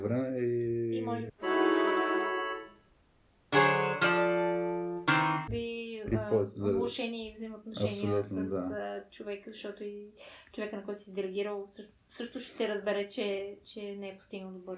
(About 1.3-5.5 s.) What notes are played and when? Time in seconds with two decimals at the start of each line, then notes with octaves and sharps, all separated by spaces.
1.43 G#3 D#4 E4 F#4 A4 C#5 B5
3.52 D3 F#3 G#4 C5 C#5
4.01 F3 A4 D5
5.08 D#3 E3 C4